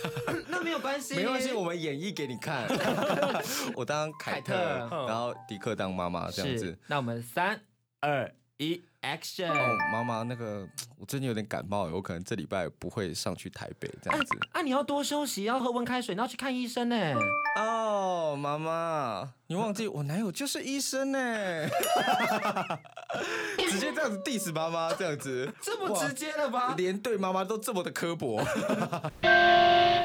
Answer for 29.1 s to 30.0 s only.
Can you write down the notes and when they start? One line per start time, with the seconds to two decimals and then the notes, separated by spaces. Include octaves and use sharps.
29.24 G3 F4 F#4 E5 G6